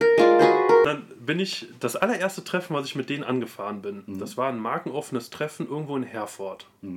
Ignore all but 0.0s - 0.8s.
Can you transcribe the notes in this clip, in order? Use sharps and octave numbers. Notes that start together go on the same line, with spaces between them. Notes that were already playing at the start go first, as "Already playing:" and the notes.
A#4
G#3 F4 D5
F#4 G#4 B4 C5
A#4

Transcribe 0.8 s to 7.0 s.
dann bin ich, das allererste Treffen, was ich mit denen angefahren bin, das war ein markenoffenes Treffen irgendwo in Herford.